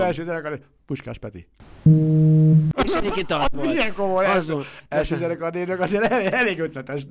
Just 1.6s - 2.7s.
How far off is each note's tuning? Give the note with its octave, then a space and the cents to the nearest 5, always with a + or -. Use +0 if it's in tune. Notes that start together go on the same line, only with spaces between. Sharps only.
D#3 +5